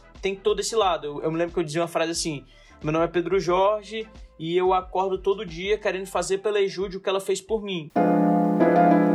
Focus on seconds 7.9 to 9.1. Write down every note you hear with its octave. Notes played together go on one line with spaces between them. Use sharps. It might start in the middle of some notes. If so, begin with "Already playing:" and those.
F3 G#3 B3 D4 F4
F3 G#3 B3 D4 E4
F4
E4